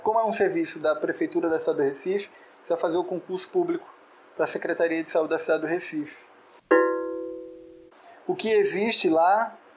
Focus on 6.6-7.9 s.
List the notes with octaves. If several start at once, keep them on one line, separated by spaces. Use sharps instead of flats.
E4 F#4 B4 D5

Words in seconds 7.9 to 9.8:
O que existe lá